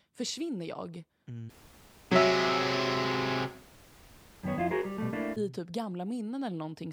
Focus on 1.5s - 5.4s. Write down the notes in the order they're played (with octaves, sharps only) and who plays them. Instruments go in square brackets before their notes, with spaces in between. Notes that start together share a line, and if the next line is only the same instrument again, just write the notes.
[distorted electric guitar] C3 G#3 [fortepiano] F#3 E5
[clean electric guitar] F#2 D#3 B3 C#5
F2 E4 F4
F#4 G#4 A#4 C5
G3
B2 G3 A3
A3 A#3 D4 E4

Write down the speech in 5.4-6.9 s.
i typ gamla minnen eller någonting.